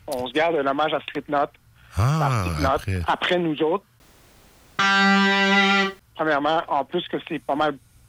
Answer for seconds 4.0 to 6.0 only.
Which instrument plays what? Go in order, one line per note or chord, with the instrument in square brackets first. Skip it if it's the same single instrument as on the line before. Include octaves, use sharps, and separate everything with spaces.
[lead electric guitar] G3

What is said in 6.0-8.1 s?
Premièrement, en plus que c'est pas mal...